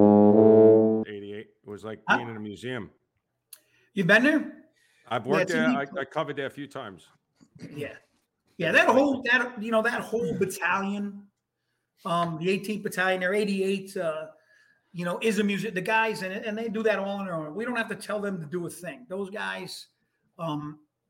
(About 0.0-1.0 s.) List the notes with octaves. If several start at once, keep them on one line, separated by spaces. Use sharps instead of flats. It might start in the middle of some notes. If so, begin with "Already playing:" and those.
Already playing: G#2
A2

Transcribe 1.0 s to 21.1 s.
Eighty-eight. It was like Huh? being in a museum. You've been there? I've worked it's there. I. I covered there a few times. Yeah. Yeah, that whole that you know that whole battalion, um, the 18th battalion, they're 88, uh, you know, is a music. The guys and and they do that all on their own. We don't have to tell them to do a thing. Those guys, um,